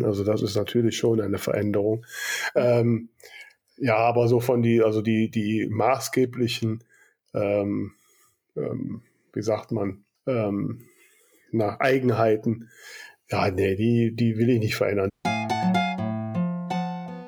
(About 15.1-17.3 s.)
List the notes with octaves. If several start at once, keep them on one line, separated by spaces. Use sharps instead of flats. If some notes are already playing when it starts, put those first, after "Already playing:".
A2 F5 G#5
F#5 A5
F#3
F5 G#5
A2
F3
F3 F#5 A5
B3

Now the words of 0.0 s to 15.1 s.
Also das ist natürlich schon eine Veränderung. Ähm, ja, aber so von die, also die, die maßgeblichen, ähm, ähm, wie sagt man, ähm, nach Eigenheiten, ja, nee, die, die will ich nicht verändern.